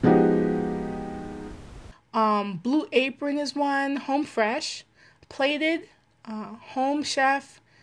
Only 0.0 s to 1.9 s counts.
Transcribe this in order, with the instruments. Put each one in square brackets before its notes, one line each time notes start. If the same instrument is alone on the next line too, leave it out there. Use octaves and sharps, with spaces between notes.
[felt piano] F3 G#3 B3 D#4 F#4 G4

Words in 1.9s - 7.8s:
Um, Blue Apron is one, Home Fresh, Plated, uh, Home Chef,